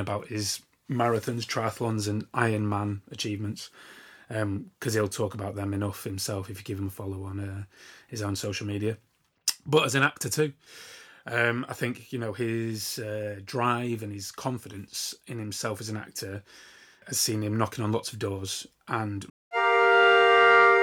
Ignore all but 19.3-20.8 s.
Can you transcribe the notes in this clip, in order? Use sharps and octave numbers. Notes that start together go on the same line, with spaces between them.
G4 A#4 F5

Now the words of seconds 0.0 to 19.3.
about his marathons, triathlons, and Ironman achievements because um, he'll talk about them enough himself if you give him a follow on uh, his own social media. But as an actor too, um, I think you know his uh, drive and his confidence in himself as an actor has seen him knocking on lots of doors, and